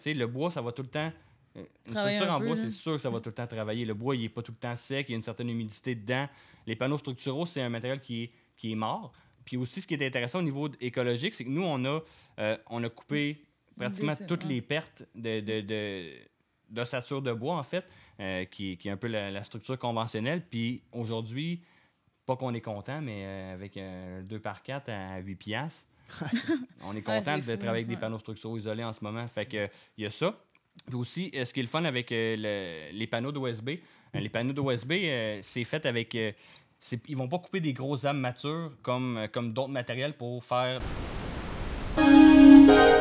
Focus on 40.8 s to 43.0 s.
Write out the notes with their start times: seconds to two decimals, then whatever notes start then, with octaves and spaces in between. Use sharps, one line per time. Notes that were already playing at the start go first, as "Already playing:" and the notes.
41.97 C#4 D#4 G#5
42.68 G#4 A#4 C5 D#5 F#5 G5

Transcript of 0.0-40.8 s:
Tu sais, le bois, ça va tout le temps. euh, Une structure en bois, c'est sûr que ça va tout le temps travailler. Le bois, il n'est pas tout le temps sec, il y a une certaine humidité dedans. Les panneaux structuraux, c'est un matériel qui est, qui est mort. Puis aussi, ce qui est intéressant au niveau écologique, c'est que nous, on a, euh, on a coupé pratiquement toutes ouais. les pertes de, de, de- d'ossature de bois, en fait, euh, qui, qui est un peu la, la structure conventionnelle. Puis aujourd'hui, pas qu'on est content, mais euh, avec un 2 par 4 à 8 piastres, on est content de fou, travailler avec des panneaux structuraux isolés en ce moment. Fait que il y a ça. Puis aussi, euh, ce qui est le fun avec euh, le- les panneaux d'OSB, euh, les panneaux d'OSB, c'est fait avec. c'est- ils vont pas couper des grosses âmes matures comme, comme d'autres matériels pour faire